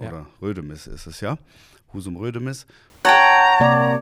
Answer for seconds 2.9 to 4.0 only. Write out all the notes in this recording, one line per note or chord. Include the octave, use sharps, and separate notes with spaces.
C#5 F#5 G5 A5 A#5
C3 A#3 D5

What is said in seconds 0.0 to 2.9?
oder Rödemis ist es ja, Husum Rödemis